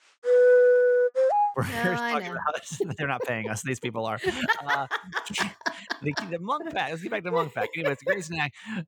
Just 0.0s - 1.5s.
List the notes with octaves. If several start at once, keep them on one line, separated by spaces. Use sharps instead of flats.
B4
C5
G#5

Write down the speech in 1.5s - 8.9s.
We're no, talking about they're not paying us. These people are. Uh, the, the munk pack. Let's get back to the munk pack. Anyway, it's a great snack